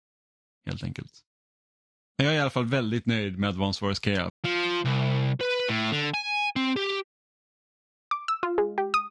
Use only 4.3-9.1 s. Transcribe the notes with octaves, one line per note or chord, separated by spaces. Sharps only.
F3
C2
B4
A2
D3
G#5
C4
G4
D6
E6
F4
G#3
G4
D#6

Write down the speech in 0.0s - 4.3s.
Helt enkelt. Men Jag är i alla fall väldigt nöjd med Advance Wars kan jag i alla